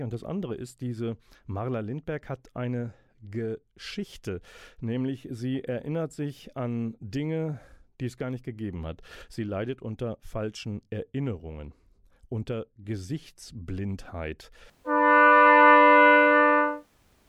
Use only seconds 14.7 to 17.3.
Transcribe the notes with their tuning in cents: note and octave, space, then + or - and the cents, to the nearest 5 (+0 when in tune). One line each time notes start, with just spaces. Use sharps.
D4 +15 B4 +0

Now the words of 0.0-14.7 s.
Und das andere ist, diese Marla Lindberg hat eine Geschichte, nämlich sie erinnert sich an Dinge, die es gar nicht gegeben hat. Sie leidet unter falschen Erinnerungen unter Gesichtsblindheit.